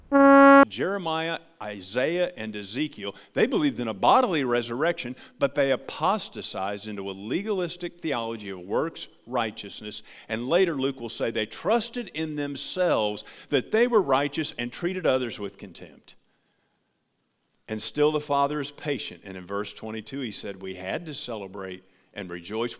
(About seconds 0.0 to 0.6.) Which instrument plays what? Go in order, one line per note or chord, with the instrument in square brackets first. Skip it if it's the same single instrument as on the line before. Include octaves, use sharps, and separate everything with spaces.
[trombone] C#4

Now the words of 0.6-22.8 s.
Jeremiah, Isaiah, and Ezekiel. They believed in a bodily resurrection, but they apostatized into a legalistic theology of works righteousness. And later, Luke will say they trusted in themselves that they were righteous and treated others with contempt. And still the Father is patient. And in verse 22, he said, We had to celebrate and rejoice.